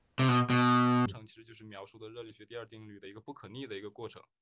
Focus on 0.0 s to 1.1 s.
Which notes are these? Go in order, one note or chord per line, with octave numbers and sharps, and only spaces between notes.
C3
B2
B2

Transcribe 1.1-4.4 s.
程其实就是描述的热力学第二定律的一个不可逆的一个过程。